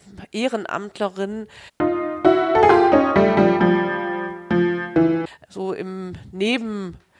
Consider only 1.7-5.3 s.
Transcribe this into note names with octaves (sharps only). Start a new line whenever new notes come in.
D#4 F4
E4 F#4
A4
G#4
F4 G4
C#4 D#4
G3 A3
F3 G3
F3 G3
F3
E3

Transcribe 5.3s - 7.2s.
so im Neben